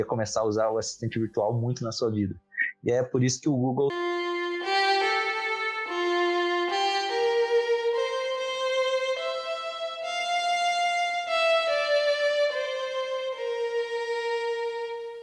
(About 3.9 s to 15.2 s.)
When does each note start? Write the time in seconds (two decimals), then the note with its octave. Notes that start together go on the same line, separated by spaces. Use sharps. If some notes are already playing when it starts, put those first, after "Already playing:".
Already playing: F4
4.63 G4
5.04 A4
5.88 F4
6.70 G4
7.12 A#4
7.95 C5
8.37 C5
9.20 E5
10.04 F5
11.28 E5
11.69 D5
12.52 C5
13.35 A#4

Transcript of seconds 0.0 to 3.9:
começar a usar o assistente virtual muito na sua vida. E é por isso que o Google